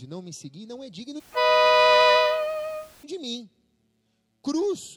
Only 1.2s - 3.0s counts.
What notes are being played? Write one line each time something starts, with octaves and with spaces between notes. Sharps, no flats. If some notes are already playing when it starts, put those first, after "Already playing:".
B4 D#5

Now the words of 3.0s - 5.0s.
de mim. Cruz,